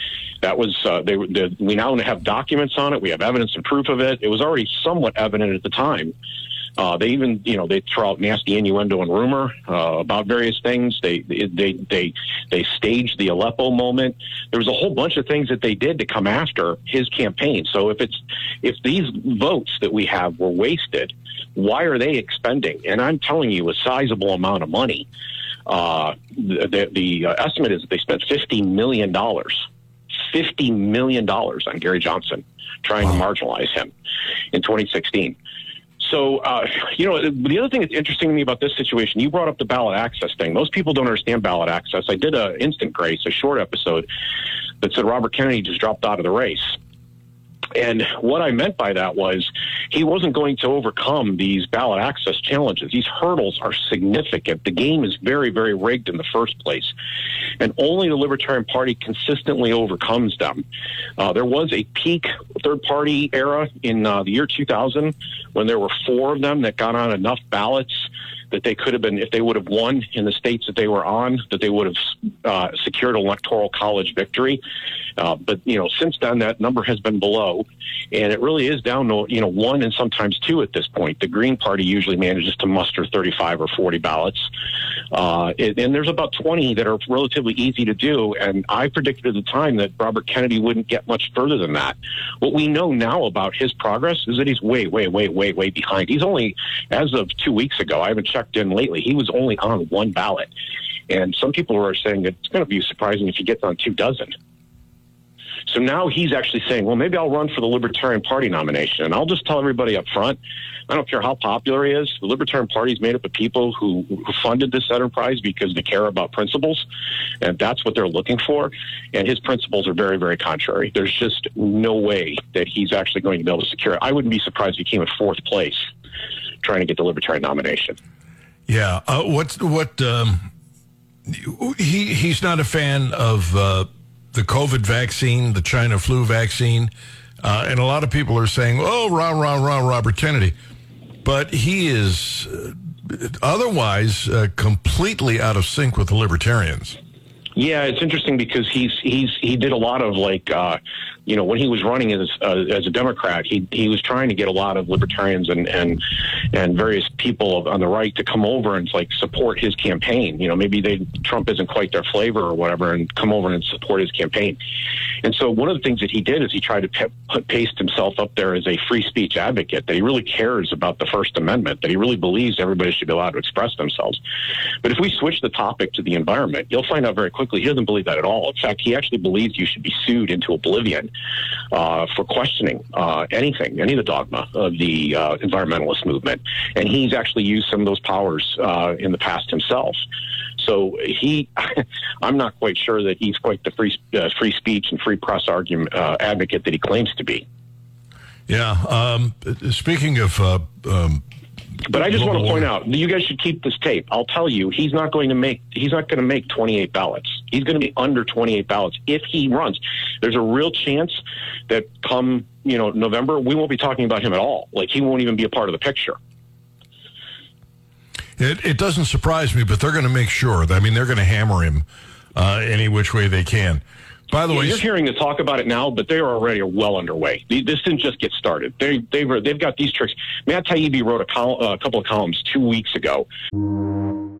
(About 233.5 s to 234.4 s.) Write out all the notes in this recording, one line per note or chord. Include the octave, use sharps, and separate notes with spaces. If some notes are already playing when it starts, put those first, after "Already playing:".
G2 D#4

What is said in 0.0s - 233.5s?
That was uh, they, the, we now have documents on it. We have evidence and proof of it. It was already somewhat evident at the time uh, they even, you know, they throw out nasty innuendo and rumor uh, about various things. They they they they staged the Aleppo moment. There was a whole bunch of things that they did to come after his campaign. So if it's if these votes that we have were wasted, why are they expending? And I'm telling you, a sizable amount of money. Uh, the the uh, estimate is that they spent fifty million dollars, fifty million dollars on Gary Johnson, trying wow. to marginalize him in 2016. So, uh, you know, the other thing that's interesting to me about this situation, you brought up the ballot access thing. Most people don't understand ballot access. I did a instant grace, a short episode that said Robert Kennedy just dropped out of the race. And what I meant by that was he wasn't going to overcome these ballot access challenges. These hurdles are significant. The game is very, very rigged in the first place. And only the Libertarian Party consistently overcomes them. Uh, there was a peak third party era in uh, the year 2000 when there were four of them that got on enough ballots that they could have been, if they would have won in the states that they were on, that they would have uh, secured an electoral college victory. Uh, but you know, since then that number has been below, and it really is down to you know one and sometimes two at this point. The Green Party usually manages to muster 35 or 40 ballots, uh, and there's about 20 that are relatively easy to do. And I predicted at the time that Robert Kennedy wouldn't get much further than that. What we know now about his progress is that he's way, way, way, way, way behind. He's only, as of two weeks ago, I haven't checked in lately. He was only on one ballot. And some people are saying it's going to be surprising if he gets on two dozen. So now he's actually saying, well, maybe I'll run for the Libertarian Party nomination. And I'll just tell everybody up front, I don't care how popular he is. The Libertarian Party is made up of people who, who funded this enterprise because they care about principles. And that's what they're looking for. And his principles are very, very contrary. There's just no way that he's actually going to be able to secure it. I wouldn't be surprised if he came in fourth place trying to get the Libertarian nomination. Yeah. Uh, what, what, um, he, he's not a fan of, uh, the COVID vaccine, the China flu vaccine. Uh, and a lot of people are saying, oh, rah, rah, rah, Robert Kennedy. But he is uh, otherwise uh, completely out of sync with the libertarians. Yeah, it's interesting because he's he's he did a lot of like uh, you know when he was running as uh, as a Democrat, he he was trying to get a lot of libertarians and and and various people on the right to come over and like support his campaign. You know, maybe they Trump isn't quite their flavor or whatever, and come over and support his campaign. And so one of the things that he did is he tried to put, paste himself up there as a free speech advocate that he really cares about the First Amendment, that he really believes everybody should be allowed to express themselves. But if we switch the topic to the environment, you'll find out very quickly he doesn't believe that at all. In fact, he actually believes you should be sued into oblivion uh, for questioning uh, anything, any of the dogma of the uh, environmentalist movement. And he's actually used some of those powers uh, in the past himself. So he, I'm not quite sure that he's quite the free uh, free speech and free press argument uh, advocate that he claims to be. Yeah. Um, speaking of. Um, but I just want to point out, you guys should keep this tape. I'll tell you, he's not going to make he's not going to make 28 ballots. He's going to be under 28 ballots if he runs. There's a real chance that come you know November, we won't be talking about him at all. Like he won't even be a part of the picture. It, it doesn't surprise me, but they're going to make sure. I mean, they're going to hammer him uh, any which way they can. By the Yeah, way, you're hearing the talk about it now, but they are already well underway. This didn't just get started. They, they've, they've got these tricks. Matt Taibbi wrote a, col- uh, a couple of columns two weeks ago